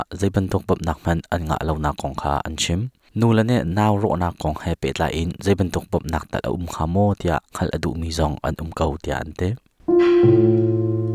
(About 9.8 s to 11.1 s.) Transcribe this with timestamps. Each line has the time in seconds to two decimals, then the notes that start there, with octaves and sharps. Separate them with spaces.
9.88 F4
10.23 A2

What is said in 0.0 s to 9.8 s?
จะบรรทุกปับนักมันอันงะเลานักของข้าอันชิมนู่นละเนี่ยน้าวโรนักของเฮเป็ดลายินจะบรรทุกปับนักแต่อุ้มขาโมเตียขัลอดูมีจงอันอุ้มเกาเตียอันเต้